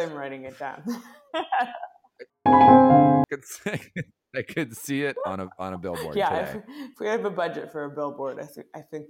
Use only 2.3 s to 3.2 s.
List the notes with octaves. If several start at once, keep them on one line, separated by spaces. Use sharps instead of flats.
C4 G#5
B5
G#5
C4 G5
D3 F5